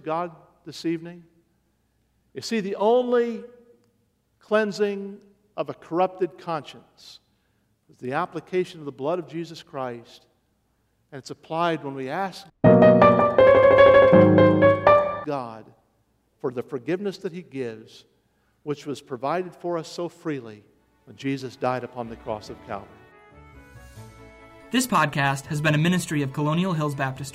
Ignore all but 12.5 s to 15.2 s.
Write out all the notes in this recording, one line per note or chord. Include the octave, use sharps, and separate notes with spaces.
B2 F#3 A#3 D#5
D#5
D5
D5
C5
C#5
C5
C#5
C5
C#5
C5
C#5
C5
G#2 D#3 F#3 C5
C5
C#5
D5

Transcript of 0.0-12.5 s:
God this evening? You see, the only cleansing of a corrupted conscience is the application of the blood of Jesus Christ, and it's applied when we ask